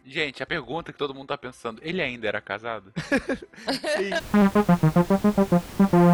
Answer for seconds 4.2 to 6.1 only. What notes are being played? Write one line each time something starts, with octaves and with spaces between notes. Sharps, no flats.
G#3
G3
G#3
F3
D#3
F3
G3
G#3
G3
F3
G3
F3